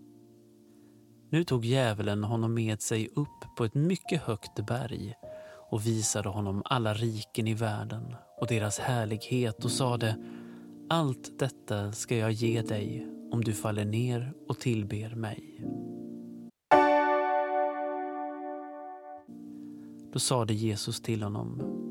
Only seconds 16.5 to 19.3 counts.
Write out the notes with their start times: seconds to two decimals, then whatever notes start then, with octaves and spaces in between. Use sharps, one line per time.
16.71 D4 F#4 D5 F#5 A5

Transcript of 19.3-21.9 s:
Då sade Jesus till honom